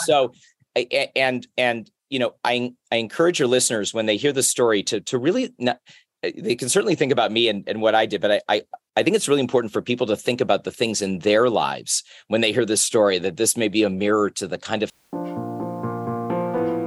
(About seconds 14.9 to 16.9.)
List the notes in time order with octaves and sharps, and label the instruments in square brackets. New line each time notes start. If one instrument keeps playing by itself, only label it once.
[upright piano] F3 D4
A#2
F3
A#2
A#2
F3
A2 B3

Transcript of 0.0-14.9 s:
So, and and you know, I I encourage your listeners when they hear the story to to really not, they can certainly think about me and, and what I did, but I, I I think it's really important for people to think about the things in their lives when they hear this story, that this may be a mirror to the kind of